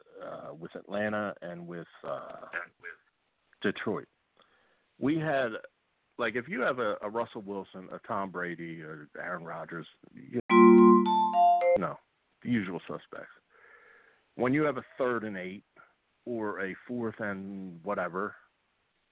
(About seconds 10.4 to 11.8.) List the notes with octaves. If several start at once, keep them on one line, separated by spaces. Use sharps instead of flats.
G3 A#3 F4 C6
C6
A5
F5
C5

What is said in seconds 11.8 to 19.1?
know, the usual suspects. When you have a third and eight or a fourth and whatever,